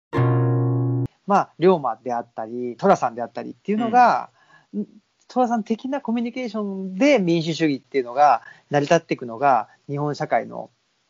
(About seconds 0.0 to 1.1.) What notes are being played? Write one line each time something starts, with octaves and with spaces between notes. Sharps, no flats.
B2 C#4 F4 A#4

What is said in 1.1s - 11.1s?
まあ、龍馬であったり、寅さんであったりっていうのが、寅さん的なコミュニケーションで民主主義っていうのが成り立っていくのが、日本社会の、